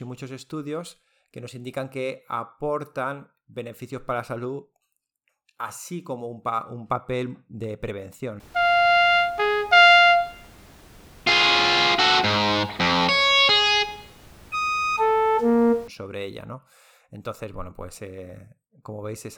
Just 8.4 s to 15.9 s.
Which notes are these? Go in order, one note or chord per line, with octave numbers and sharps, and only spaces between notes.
F5
G#4
F5
F4 G#4
F#4 A4
G#2
F2
C#5
G#4
D#6
A4
A#3